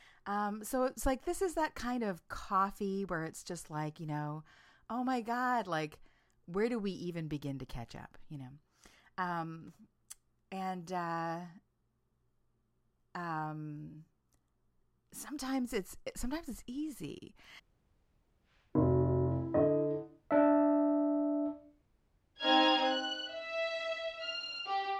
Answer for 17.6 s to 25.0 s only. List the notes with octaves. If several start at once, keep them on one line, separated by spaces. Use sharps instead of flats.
F1 D#4 F#4
F#4
E4
D3 D#5
D4 E5
C4 D#4 A#5 F6 G#6
F#6
E5
F6
G4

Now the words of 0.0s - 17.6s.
Um, so it's like this is that kind of coffee where it's just like, you know, oh my God, like, where do we even begin to catch up, you know? Um, and, uh, um, sometimes it's sometimes it's easy.